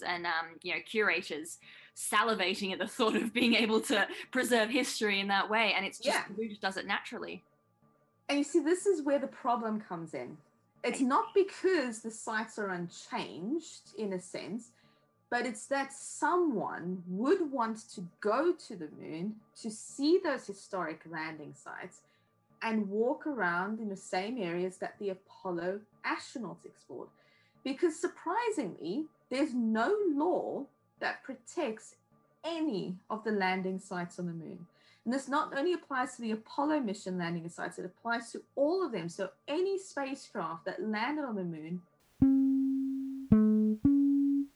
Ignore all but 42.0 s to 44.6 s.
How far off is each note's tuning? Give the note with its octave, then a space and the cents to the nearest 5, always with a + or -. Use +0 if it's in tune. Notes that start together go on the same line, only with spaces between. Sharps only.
C4 +45
A3 -40
C#4 +20